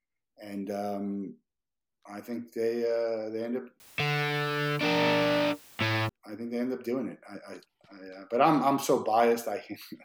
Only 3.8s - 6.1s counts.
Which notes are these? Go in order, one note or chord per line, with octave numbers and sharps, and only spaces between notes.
D3
D4 A#4
A2